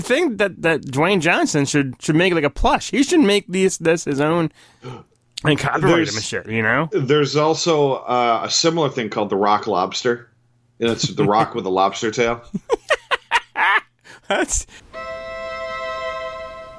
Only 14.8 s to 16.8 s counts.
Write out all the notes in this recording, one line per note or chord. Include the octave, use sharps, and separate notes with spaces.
C5 E5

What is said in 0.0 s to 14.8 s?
a thing that, that Dwayne Johnson should should make like a plush. He should make these this his own and copyright him and shit. You know? There's also uh, a similar thing called the rock lobster. And it's the rock with a lobster tail. That's